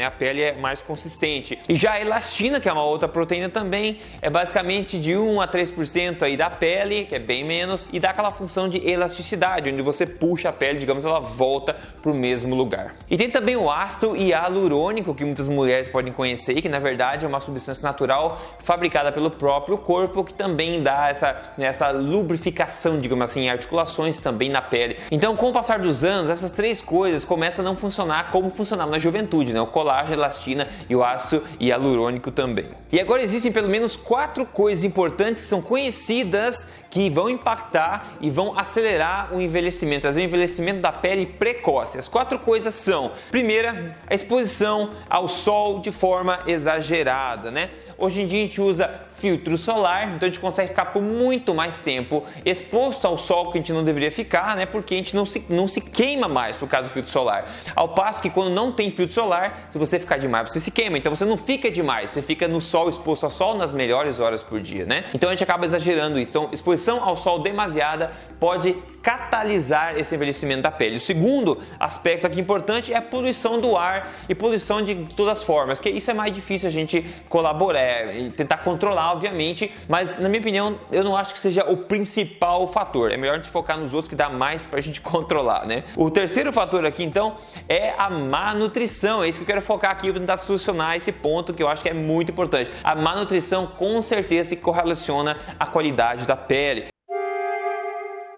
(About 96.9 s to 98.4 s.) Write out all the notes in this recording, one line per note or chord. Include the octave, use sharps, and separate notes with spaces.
G4 G#4 F5